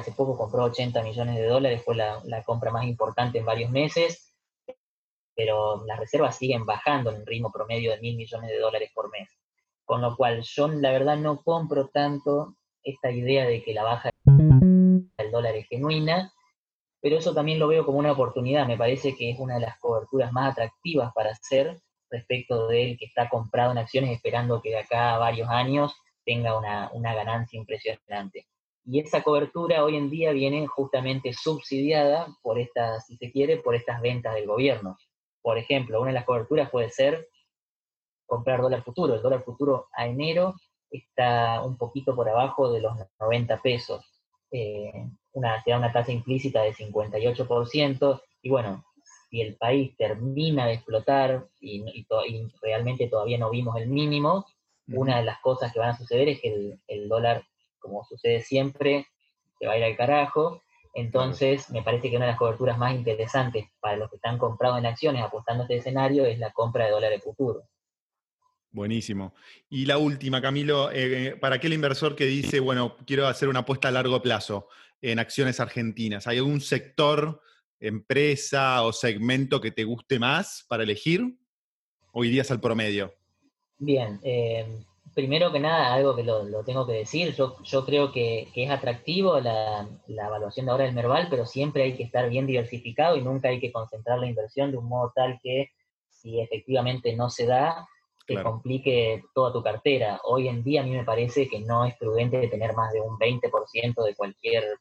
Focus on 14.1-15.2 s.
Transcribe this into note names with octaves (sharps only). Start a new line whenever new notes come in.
C#3
D#3
C3
F#3